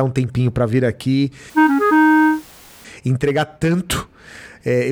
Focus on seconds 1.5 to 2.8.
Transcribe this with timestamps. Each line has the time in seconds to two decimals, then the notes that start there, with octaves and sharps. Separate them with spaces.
1.57 D#4
1.68 C#4
1.80 G#4
1.91 D#4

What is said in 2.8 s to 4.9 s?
entregar tanto. É,